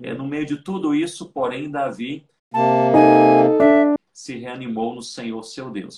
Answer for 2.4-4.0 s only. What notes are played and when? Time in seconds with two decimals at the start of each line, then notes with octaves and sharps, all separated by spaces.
2.54 C3 A#3 A5
2.94 D#4 A4 G#5
3.60 D4 E5